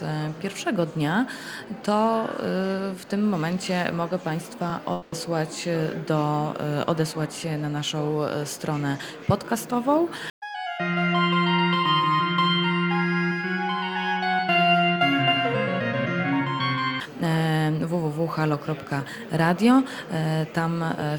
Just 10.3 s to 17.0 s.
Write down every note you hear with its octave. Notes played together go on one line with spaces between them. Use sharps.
G#5
F#5
F5
F3 F4 D#5
F5
C6
C6
A#5
A#5
C6
D#3 D#4 C6
D#3 D#4
F3 F4
C6
A#5
G#5
F#3 F#4
C6
A#5
G#5
F#5
F3 F4 F5
C#3 C#4 F5
C3 C4
F5
C3 C4
A#4
G#3 C5
F#3 C#5
A#2 A#3 D#5
C3 C4 C#5
F3 F4 D#5
F#5
C#3 C#4
A#5
C6
C3 C4 C#6
C6